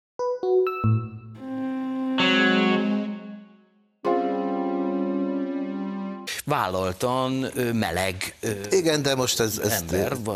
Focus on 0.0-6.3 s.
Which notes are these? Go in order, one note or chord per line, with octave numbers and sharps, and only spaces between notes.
B4
F#4
E6
A2
C4
F#3 G#3
G3 C4 C#4 F4 G#4 C5 F5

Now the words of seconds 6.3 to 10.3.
vállaltan meleg Igen, de most ez, ez, ember,